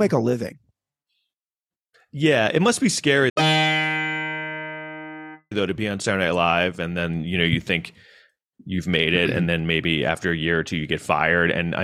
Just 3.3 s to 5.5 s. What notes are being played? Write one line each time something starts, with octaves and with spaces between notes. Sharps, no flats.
D#3 D#5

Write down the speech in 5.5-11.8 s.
though to be on Saturday Night Live, and then you know you think you've made it, and then maybe after a year or two you get fired. And I